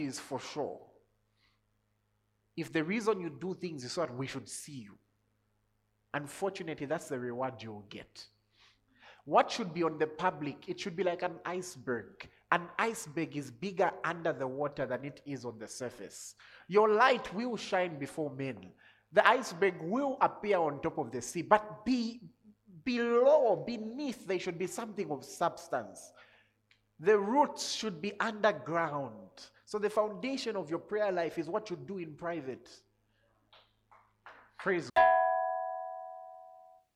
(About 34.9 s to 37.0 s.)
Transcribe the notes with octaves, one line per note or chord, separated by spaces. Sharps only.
E5 F#5 B5 G#6